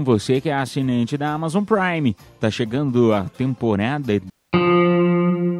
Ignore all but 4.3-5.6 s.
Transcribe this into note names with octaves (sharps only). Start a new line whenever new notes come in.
F3